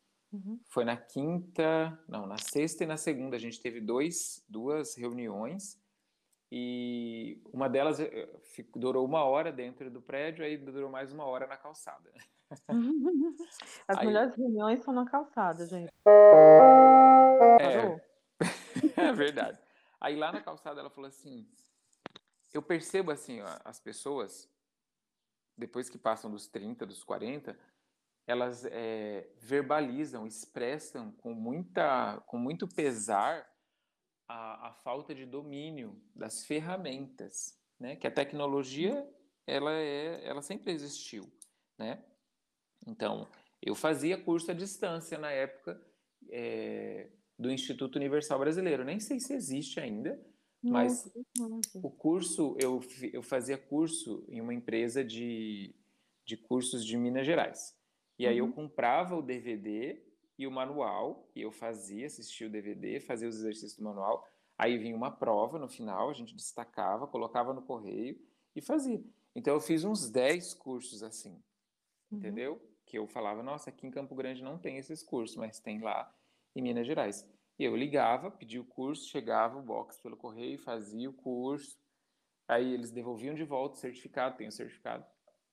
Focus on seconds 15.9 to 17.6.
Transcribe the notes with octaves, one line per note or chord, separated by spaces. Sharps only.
G#3
D#3
C4
A#3